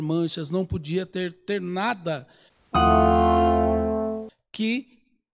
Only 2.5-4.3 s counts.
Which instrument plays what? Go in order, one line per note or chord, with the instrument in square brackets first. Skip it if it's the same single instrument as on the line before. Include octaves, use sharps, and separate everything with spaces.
[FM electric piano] D#2 F3 E4 [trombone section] A3 C4 [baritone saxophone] F4 [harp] F#5 D#6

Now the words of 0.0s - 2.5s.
manchas, não podia ter, ter nada